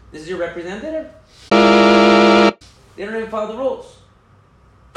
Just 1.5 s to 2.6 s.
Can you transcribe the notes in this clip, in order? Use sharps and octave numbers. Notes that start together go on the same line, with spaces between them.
G#3 E4 F4 A#4 D5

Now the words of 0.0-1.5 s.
This is your representative.